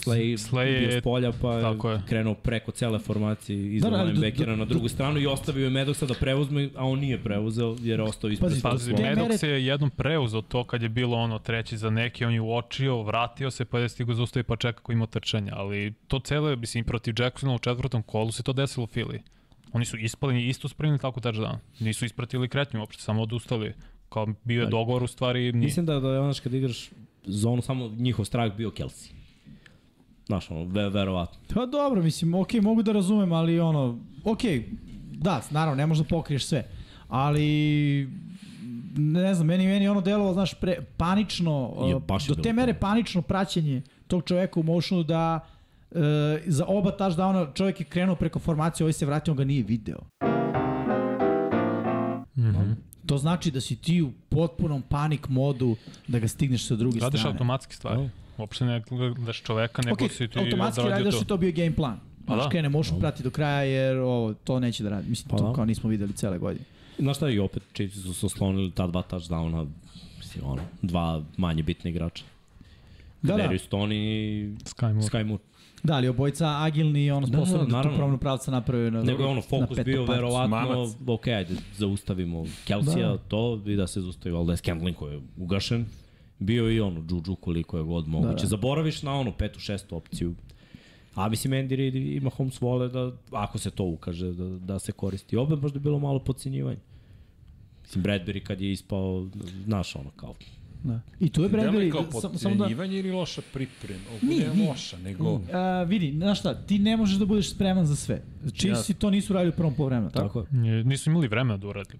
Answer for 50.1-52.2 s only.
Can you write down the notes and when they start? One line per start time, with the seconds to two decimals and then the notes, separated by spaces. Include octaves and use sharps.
50.21 C#3 E3 G3 A#3
50.54 C#2 C3 D#3
50.86 B2 G#3 C4
51.20 D#3 G3 B3 E4 G4
51.51 A2 F3 A#3 D4
51.84 A#2 F3 A3 C4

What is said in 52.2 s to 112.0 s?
Mm -hmm. To znači da si ti u potpunom panik modu da ga stigneš sa druge Radiš strane. automatski stvari. Uopšte ne gledaš čoveka, nego Ok, si ti automatski odradio radiš da to. to bio game plan. Pa Znaš, da. krene motion prati do kraja jer ovo, to neće da radi. Mislim, Pa to da. kao nismo videli cele godine. Znaš šta, i opet Chiefs su se oslonili ta dva touchdowna, mislim, ono, dva manje bitne igrača. Da, da. Darius Tony i Sky Moore. Sky Moore. Da, ali obojica agilni i ono Da, da, da, da, tu promenu pravca naprave na Nego je ono, fokus bio parcu. verovatno, Mamac. ok, ajde, zaustavimo Kelsija, Da. to, i da se zaustavi, ali da je Scandling koji je ugašen, bio i ono, Juju koliko je god moguće. Da, da. Zaboraviš na ono, petu, šestu opciju. A mislim, Andy Reid i Mahomes vole da, ako se to ukaže, da, da se koristi. Opet možda je bilo malo podcenjivanje. Mislim, Bradbury kad je ispao, znaš ono, kao, Da. I tu je Da li Bradbury, je kao da, sam, samo da... ili loša priprema? Ovo Nije, nije loša, nego... A, vidi, znaš šta, ti ne možeš da budeš spreman za sve. Chiefs to nisu radili u prvom poluvremenu, tako? tako Nisu imali vremena da uradi.